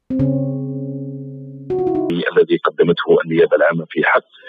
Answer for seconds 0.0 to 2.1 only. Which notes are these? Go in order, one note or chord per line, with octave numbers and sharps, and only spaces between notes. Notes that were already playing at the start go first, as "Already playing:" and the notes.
C4
C#3 C#4
F#4
F4
E4
D#4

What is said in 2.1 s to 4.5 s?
الذي قدمته النيابة العامة في حق